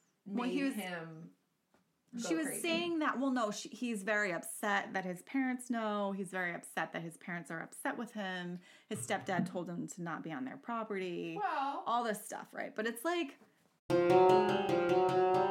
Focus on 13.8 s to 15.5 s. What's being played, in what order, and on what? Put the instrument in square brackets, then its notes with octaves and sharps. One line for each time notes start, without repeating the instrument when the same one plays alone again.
[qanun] F3
F#3
G#3
G3
F3
F#3
F#3
G3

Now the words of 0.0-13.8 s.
made. Well, he was- him. She was crazy. saying that well no she, he's very upset that his parents know he's very upset that his parents are upset with him his stepdad told him to not be on their property Well, all this stuff right but it's like